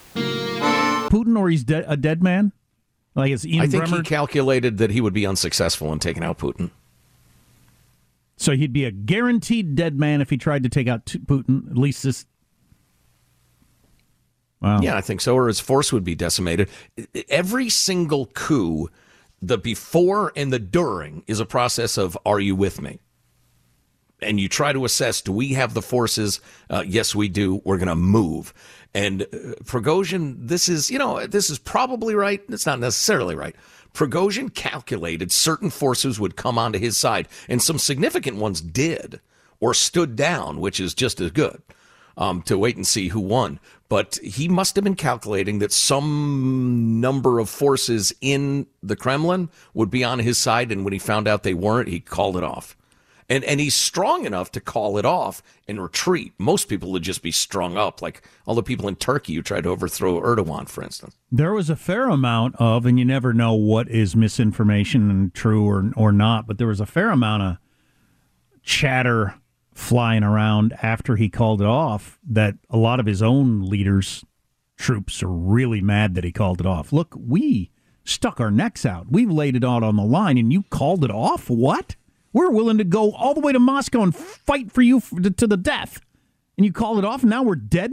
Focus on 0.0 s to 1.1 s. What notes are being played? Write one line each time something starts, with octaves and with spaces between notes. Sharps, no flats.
A2 C#3 F#3 A#3
C4 D4 A4 C6